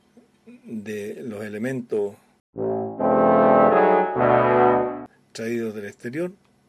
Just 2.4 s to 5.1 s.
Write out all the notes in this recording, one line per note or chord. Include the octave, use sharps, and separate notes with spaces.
A1
G2 C#3 F3 G3 A3 C4
F#3 G3 D#4 E4 G#4 A4
D2 B2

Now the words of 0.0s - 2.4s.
de los elementos